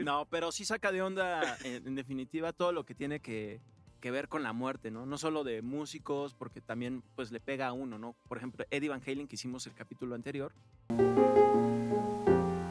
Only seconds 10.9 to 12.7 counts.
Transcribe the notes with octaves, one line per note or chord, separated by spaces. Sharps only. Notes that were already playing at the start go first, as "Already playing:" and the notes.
Already playing: A#2
G4
C4 G#4
G#4
A#2
G#3
F2 G4